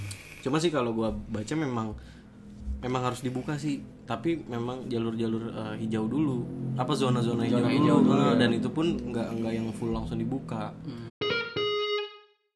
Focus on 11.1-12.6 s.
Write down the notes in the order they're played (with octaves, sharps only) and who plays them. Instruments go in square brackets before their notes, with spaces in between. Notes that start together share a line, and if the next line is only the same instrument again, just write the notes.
[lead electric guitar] G#4
A#4
G#4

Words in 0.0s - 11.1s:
cuma sih kalau gua baca memang memang harus dibuka sih. Tapi memang jalur-jalur eh, hijau dulu. Apa zona-zona hijau, dulu, Ah, dan itu pun nggak nggak yang full langsung dibuka.